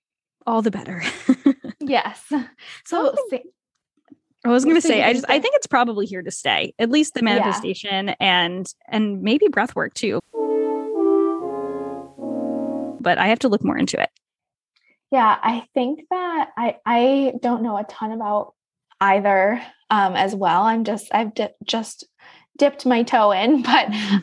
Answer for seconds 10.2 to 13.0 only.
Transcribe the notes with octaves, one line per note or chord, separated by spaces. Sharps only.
C#4 D#4 A4
E4 G4
F2 C#3 F4 G#4
A#2 A#3 C4 C#4 D#4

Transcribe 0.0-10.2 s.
all the better. yes. So I was going to say, I just, I think it's probably here to stay. At least the manifestation yeah. and and maybe breath work too.